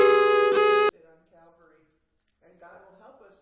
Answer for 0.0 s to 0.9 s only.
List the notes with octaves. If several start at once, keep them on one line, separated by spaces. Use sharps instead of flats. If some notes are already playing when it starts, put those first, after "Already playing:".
Already playing: G4 G#4 B4
G#4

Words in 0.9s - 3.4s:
did on Calvary. And God will help us